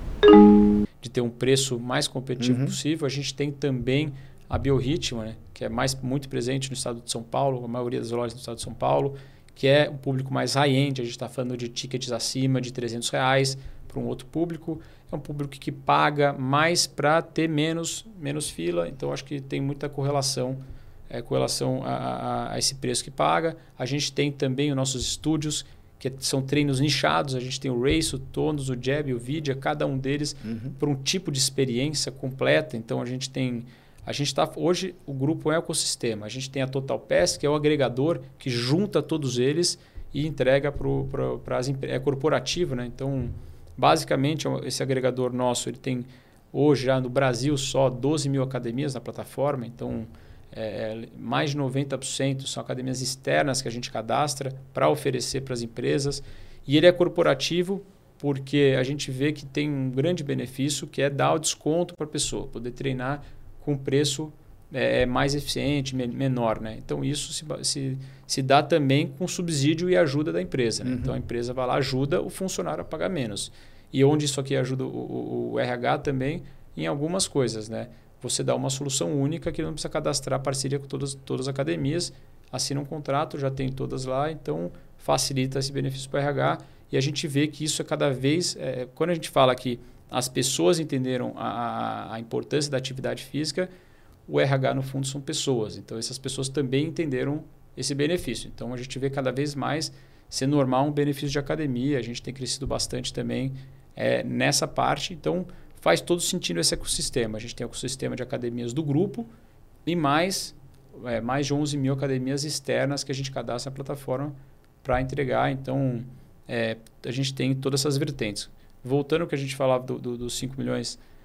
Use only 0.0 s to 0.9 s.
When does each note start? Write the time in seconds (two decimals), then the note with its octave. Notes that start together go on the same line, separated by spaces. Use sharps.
0.23 G#4
0.28 D#4
0.33 G#3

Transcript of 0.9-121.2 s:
de ter um preço mais competitivo uhum. possível, a gente tem também a Biorritmo, né? que é mais muito presente no estado de São Paulo, a maioria das lojas no estado de São Paulo que é um público mais high-end, a gente está falando de tickets acima de 300 reais para um outro público. É um público que paga mais para ter menos, menos fila, então acho que tem muita correlação é, com relação a, a, a, esse preço que paga. A gente tem também os nossos estúdios, que são treinos nichados. A gente tem o Race, o Tonos, o Jab, o Vidia, cada um deles uhum. para um tipo de experiência completa. Então a gente tem a gente está hoje o grupo é um ecossistema. A gente tem a Total Pass, que é o agregador que junta todos eles e entrega para as é corporativo, né? Então, basicamente esse agregador nosso ele tem hoje já no Brasil só 12 mil academias na plataforma. Então, é, mais de 90% são academias externas que a gente cadastra para oferecer para as empresas. E ele é corporativo porque a gente vê que tem um grande benefício que é dar o desconto para a pessoa, poder treinar com preço é, é, mais eficiente, menor. Né? Então, isso se, se, se dá também com subsídio e ajuda da empresa. Né? Uhum. Então, a empresa vai lá, ajuda o funcionário a pagar menos. E onde isso aqui ajuda o, o, o RH também em algumas coisas. Né? Você dá uma solução única que não precisa cadastrar parceria com todas, todas as academias, assina um contrato, já tem todas lá, então facilita esse benefício para o RH. E a gente vê que isso é cada vez... É, quando a gente fala que as pessoas entenderam a, a importância da atividade física, o RH, no fundo, são pessoas. Então, essas pessoas também entenderam esse benefício. Então, a gente vê cada vez mais ser normal um benefício de academia. A gente tem crescido bastante também é, nessa parte. Então, faz todo sentido esse ecossistema. A gente tem o ecossistema de academias do grupo e mais, é, mais de 11 mil academias externas que a gente cadastra na plataforma para entregar. Então, é, a gente tem todas essas vertentes voltando ao que a gente falava do, do, dos 5 milhões,